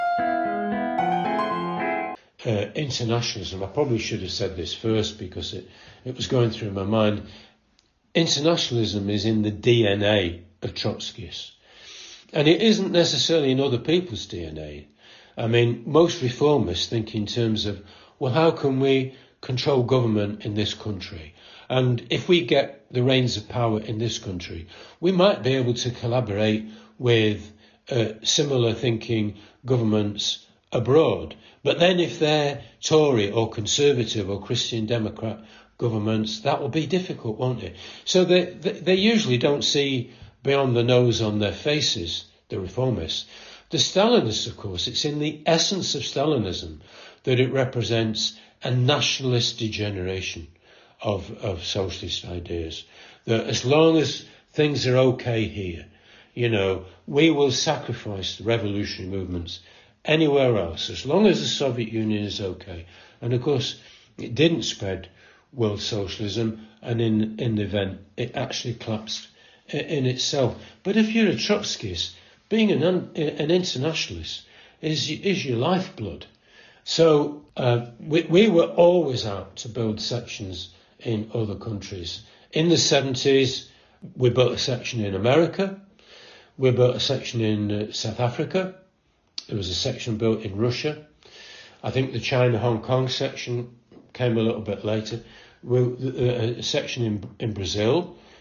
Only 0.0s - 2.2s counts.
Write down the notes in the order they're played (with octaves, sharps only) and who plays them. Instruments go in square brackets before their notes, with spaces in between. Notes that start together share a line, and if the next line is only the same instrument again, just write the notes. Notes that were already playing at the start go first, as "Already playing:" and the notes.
Already playing: [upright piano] F5
[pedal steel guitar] B3 E4
G#3
B3 E4
[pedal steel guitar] F3 [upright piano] F#5
[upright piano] G5
[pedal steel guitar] A3 C4 E4 G#4 [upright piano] G#5
[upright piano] C6
[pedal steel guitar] F3
A3 C4 E4 G#4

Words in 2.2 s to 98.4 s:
uh, internationalism. I probably should have said this first because it, it was going through my mind. Internationalism is in the DNA of Trotskyists. And it isn't necessarily in other people's DNA. I mean, most reformists think in terms of, well, how can we control government in this country? And if we get the reins of power in this country, we might be able to collaborate with uh, similar thinking governments abroad. But then if they're Tory or Conservative or Christian Democrat governments, that will be difficult, won't it? So they, they, they usually don't see beyond the nose on their faces, the reformists. The Stalinists, of course, it's in the essence of Stalinism that it represents a nationalist degeneration of, of socialist ideas. That as long as things are okay here, you know, we will sacrifice the revolutionary movements anywhere else, as long as the Soviet Union is okay. And of course, it didn't spread world socialism, and in, in the event, it actually collapsed in itself. But if you're a Trotskyist, being an, an internationalist is, is your lifeblood. So uh, we, we were always out to build sections in other countries. In the 70s, we built a section in America. We built a section in uh, South Africa. There was a section built in Russia. I think the China Hong Kong section came a little bit later. We, uh, a section in, in Brazil